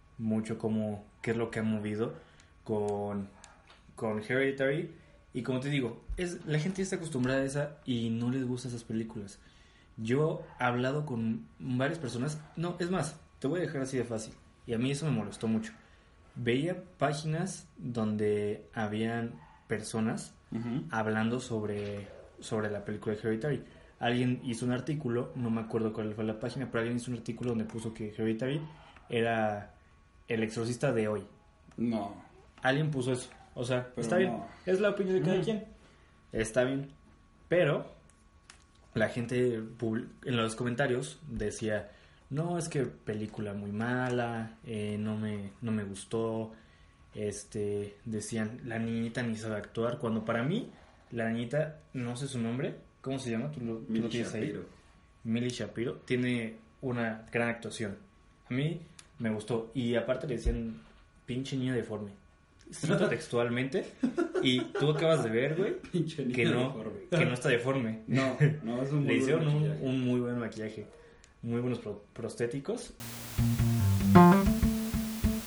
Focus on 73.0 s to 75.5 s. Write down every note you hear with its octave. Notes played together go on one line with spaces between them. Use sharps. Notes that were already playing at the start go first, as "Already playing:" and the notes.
Already playing: A#2
A#2
A#2
G2
G2
F3
G3
A3
A3
A3
A3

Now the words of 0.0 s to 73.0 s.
mucho como qué es lo que ha movido con, con Hereditary. Y como te digo, es, la gente está acostumbrada a esa y no les gustan esas películas. Yo he hablado con varias personas. No, es más, te voy a dejar así de fácil. Y a mí eso me molestó mucho. Veía páginas donde habían personas hablando sobre, sobre la película de Hereditary. Alguien hizo un artículo, no me acuerdo cuál fue la página, pero alguien hizo un artículo donde puso que Hereditary era el exorcista de hoy. No. Alguien puso eso. O sea, Pero está bien. Es la opinión de cada quien. Está bien. Pero la gente en los comentarios decía, no, es que película muy mala, eh, no, me, no me gustó. Este, decían, la niñita ni sabe actuar. Cuando para mí, la niñita, no sé su nombre, ¿cómo se llama? ¿Tú lo, tú lo tienes ahí? Shapiro. Millie Shapiro tiene una gran actuación. A mí me gustó. Y aparte le decían pinche niño deforme. Cito textualmente. Y tú acabas de ver, güey, Pinche que no, deforme. que no está deforme. No, no, es un Le hicieron buen un, maquillaje. un muy buen maquillaje. Muy buenos pro- prostéticos.